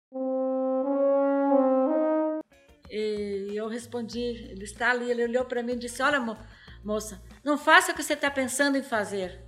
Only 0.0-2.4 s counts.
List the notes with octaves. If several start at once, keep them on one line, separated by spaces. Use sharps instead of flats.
C4
C#4
C4
D#4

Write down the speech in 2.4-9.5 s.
E eu respondi: ele está ali. Ele olhou para mim e disse: olha, mo moça, não faça o que você está pensando em fazer.